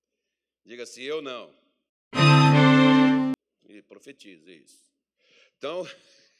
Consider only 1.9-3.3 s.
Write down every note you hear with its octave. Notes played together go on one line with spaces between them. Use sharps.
D3 C4 E4 A5 D#6
C4 D4 A4 C5